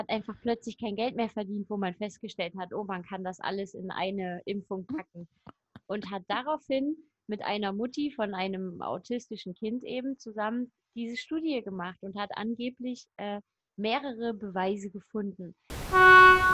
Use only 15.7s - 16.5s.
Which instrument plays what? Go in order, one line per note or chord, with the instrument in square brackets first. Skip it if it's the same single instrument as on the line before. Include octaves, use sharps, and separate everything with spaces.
[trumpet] F#4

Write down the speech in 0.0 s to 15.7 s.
hat einfach plötzlich kein Geld mehr verdient, wo man festgestellt hat, oh, man kann das alles in eine Impfung packen. Und hat daraufhin mit einer Mutti von einem autistischen Kind eben zusammen diese Studie gemacht und hat angeblich äh, mehrere Beweise gefunden